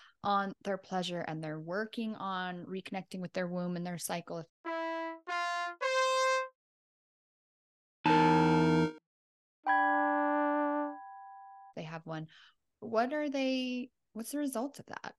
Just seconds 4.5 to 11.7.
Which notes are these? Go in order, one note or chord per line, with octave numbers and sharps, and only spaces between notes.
E4
F4
C5
E2 D#4 A#4 A5
D4 G5 B5 G#6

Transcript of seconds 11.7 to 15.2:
they have one. What are they? What's the result of that?